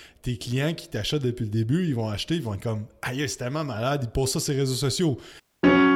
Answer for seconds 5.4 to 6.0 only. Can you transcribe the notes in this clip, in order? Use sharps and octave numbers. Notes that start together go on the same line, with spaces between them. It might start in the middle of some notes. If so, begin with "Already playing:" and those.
F#3 C#4 C#5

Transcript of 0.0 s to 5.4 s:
tes clients qui t'achètent depuis le début, ils vont acheter, ils vont être comme «Aïe, c'est tellement malade, ils posent ça sur les réseaux sociaux.